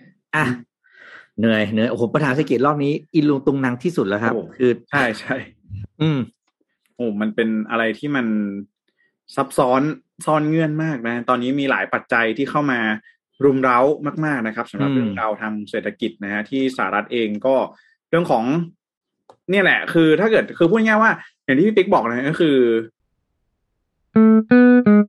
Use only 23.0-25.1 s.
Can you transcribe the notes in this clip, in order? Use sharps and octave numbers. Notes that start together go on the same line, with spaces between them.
A3
B3
G#3